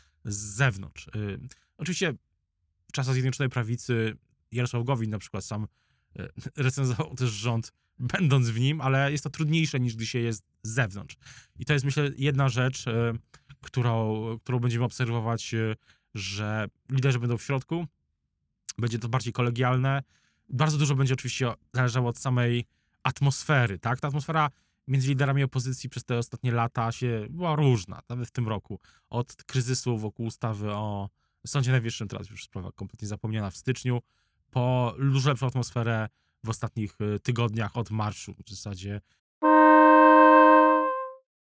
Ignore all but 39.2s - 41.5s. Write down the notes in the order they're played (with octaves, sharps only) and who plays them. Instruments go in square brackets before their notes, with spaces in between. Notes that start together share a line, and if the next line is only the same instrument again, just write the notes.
[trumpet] D#4 [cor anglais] C5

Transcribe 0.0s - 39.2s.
z zewnątrz. Oczywiście czasach Zjednoczonej Prawicy Jarosław Gowin na przykład sam y, recenzował też rząd, będąc w nim, ale jest to trudniejsze niż gdy się jest z zewnątrz. I to jest myślę jedna rzecz, y, którą, którą będziemy obserwować, y, że liderzy będą w środku, będzie to bardziej kolegialne. Bardzo dużo będzie oczywiście zależało od samej atmosfery, tak? Ta atmosfera między liderami opozycji przez te ostatnie lata się była różna, nawet w tym roku. Od kryzysu wokół ustawy o Sądzie Najwyższym, teraz już sprawa kompletnie zapomniana w styczniu, po dużo atmosferę w ostatnich y, tygodniach od marszu, w zasadzie